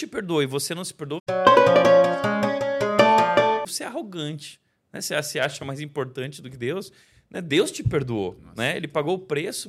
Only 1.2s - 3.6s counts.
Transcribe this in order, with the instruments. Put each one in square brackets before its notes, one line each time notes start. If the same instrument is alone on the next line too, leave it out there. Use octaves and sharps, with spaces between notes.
[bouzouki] F#3
[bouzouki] C#4 [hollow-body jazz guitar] C5
[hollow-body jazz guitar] B4
[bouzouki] F3
[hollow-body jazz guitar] D5
[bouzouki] C#4 [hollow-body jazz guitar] C#5
[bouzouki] C#4
G#3
C#4
C#4
G#3
[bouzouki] A3 [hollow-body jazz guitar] D5
[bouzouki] F3
[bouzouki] A3 [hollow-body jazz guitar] D5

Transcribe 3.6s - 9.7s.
você é arrogante. Né? Você se acha mais importante do que Deus. Né? Deus te perdoou. Né? Ele pagou o preço